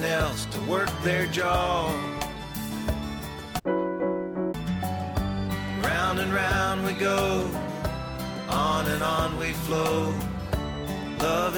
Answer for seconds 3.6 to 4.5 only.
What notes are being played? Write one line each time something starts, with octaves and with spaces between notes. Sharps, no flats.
F#3 C#4 E4 B4
F#3 C#4 E4 B4
F#3 C#4 E4